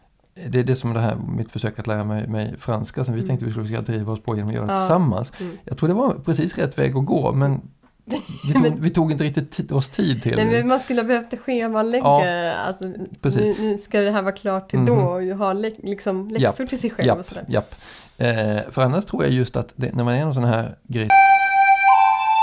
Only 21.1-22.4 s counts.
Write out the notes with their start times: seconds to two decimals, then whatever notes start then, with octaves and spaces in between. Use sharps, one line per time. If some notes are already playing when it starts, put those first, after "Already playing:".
Already playing: G5
21.88 C6
21.93 A5